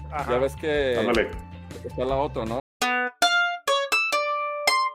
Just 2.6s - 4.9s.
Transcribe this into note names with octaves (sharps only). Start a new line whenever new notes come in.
B3
F5
C#5
E6
D5
C6